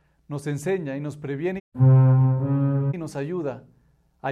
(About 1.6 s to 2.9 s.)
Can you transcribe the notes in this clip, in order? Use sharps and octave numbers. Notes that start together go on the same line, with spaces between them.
C3
C#3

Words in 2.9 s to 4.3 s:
y nos ayuda a